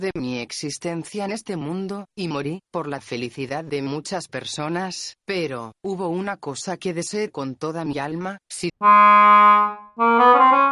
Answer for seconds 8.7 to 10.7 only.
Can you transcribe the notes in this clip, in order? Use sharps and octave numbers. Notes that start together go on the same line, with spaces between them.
G#3
A#3
B3
C#4
C4
C#4